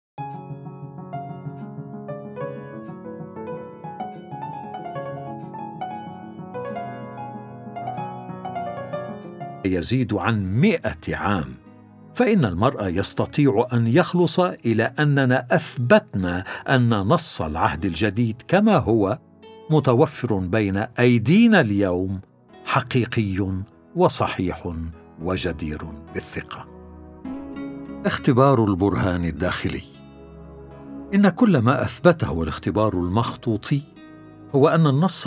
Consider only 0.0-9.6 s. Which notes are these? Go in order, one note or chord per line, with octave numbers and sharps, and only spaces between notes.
C#3 G#5
F#3
C#3
F#3
C#3
F#3
C#3 F5
F#3
C#3
G#3
C#3
G#3
C#3 D5
G#3
B4
C#3 C#5
G#3
A2
F#3
A2 B4
F#3
A2 A4
B4
F#3
B4
A2
F#3 G#5
G#3 F#5
F3
C#3 G#5
A5
C#3
G#5
G#3 G#5
F3 F#5
F5
C#3 C#5
C#5
C#3 F5
A2 G#5
F#3
A5
A2 G#5
F#3
F#5
A2 G#5
F#3
A2
F#3
B2 B4
C#5
G#3
F5
B2
G#3
B2 G#5
G#3
B2
G#3
F5
B2
F#5
F#3 G#5
B2
F#3
B2 F#5
F#3 F5
D5
B2 C#5
F#3 D5
G#3
F3
C#3 F5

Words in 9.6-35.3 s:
يزيد عن مئة عام فإن المرء يستطيع أن يخلص إلى أننا أثبتنا أن نص العهد الجديد كما هو متوفر بين أيدينا اليوم حقيقي وصحيح وجدير بالثقة. اختبار البرهان الداخلي. إن كل ما أثبته الاختبار المخطوطي هو أن النص